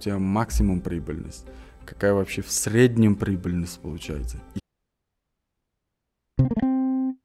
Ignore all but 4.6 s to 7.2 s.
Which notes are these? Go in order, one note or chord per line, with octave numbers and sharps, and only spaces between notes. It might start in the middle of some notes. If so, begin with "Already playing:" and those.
C3
C4
A#3
A3
C4